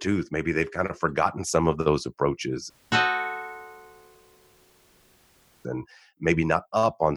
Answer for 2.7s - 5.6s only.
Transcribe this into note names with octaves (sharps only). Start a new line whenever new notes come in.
F#4 A4 C5 D#5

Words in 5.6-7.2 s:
and maybe not up on